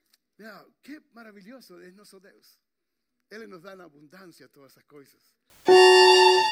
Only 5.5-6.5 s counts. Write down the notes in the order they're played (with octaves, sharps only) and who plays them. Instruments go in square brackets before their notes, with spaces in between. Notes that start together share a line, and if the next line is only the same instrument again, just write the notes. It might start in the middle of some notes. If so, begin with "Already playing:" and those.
[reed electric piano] F#4 [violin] A5 A#5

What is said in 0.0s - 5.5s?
Mira, que maravilhoso é nosso Deus. Ele nos dá na abundância todas essas coisas.